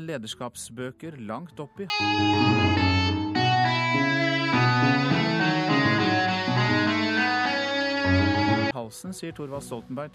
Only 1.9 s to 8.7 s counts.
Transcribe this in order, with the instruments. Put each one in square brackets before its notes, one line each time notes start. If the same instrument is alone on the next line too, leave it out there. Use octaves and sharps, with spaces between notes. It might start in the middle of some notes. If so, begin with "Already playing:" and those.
Already playing: [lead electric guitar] G#4
[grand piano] G#2
G#2
G#2
B2
A2
F#2
G#2
[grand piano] F#2 [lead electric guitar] A4
[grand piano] G#2
[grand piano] B2 [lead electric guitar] F#4
[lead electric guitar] E4
[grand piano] C#3
[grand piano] B2 [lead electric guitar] B3
[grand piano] C#3
[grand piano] E3 [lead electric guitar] A3
[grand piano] D#3 [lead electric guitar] F#3
[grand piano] C#3 [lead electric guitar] G#3
[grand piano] A2
[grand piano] G#2 [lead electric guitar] F#3
[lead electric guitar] F#3
[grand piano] B2
[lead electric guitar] G#3
[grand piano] G#2
[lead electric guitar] A3
B3
C#4
[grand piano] F#2
G#2
G#2
A2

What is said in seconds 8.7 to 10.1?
halsen, sier Thorvald Stoltenberg